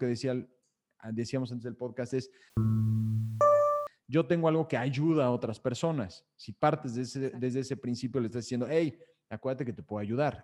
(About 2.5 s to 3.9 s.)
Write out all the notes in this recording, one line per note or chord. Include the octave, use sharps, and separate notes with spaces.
A2
D5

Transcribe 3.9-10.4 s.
yo tengo algo que ayuda a otras personas. Si partes desde ese principio, le estás diciendo, hey, acuérdate que te puedo ayudar.